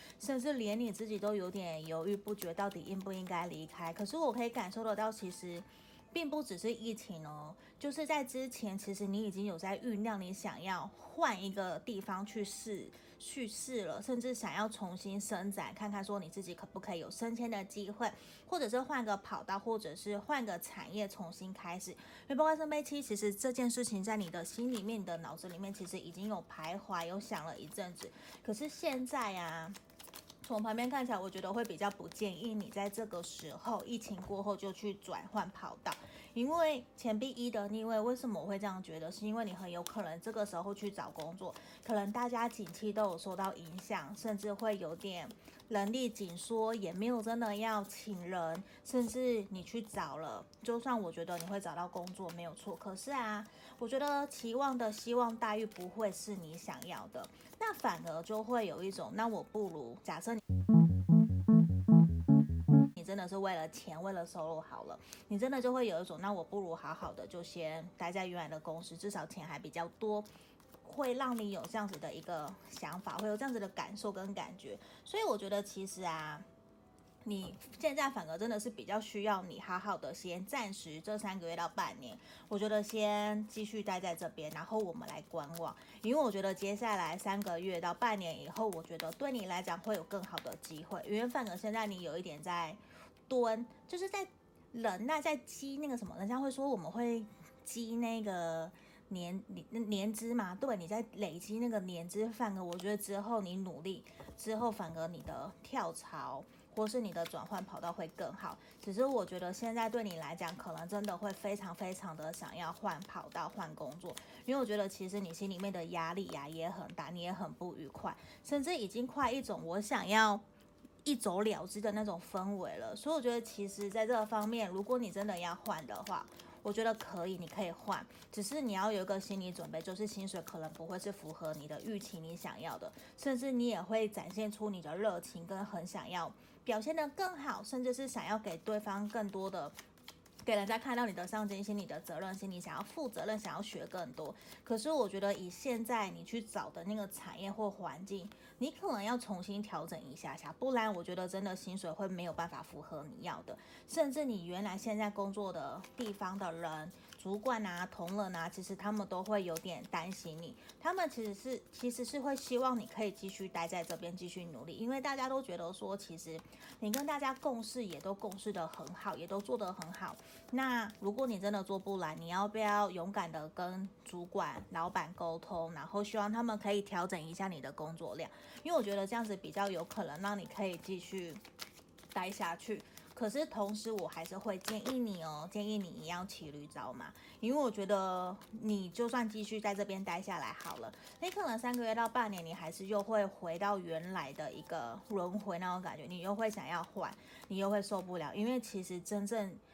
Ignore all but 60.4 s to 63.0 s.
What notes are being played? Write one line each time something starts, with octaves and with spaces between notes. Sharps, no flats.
F#2
E3 A3
F#2
E3 A3
F#2
E3 A3
F#2
E3 A3
E2
D3 A3 C#4
E2
D3 A3 C#4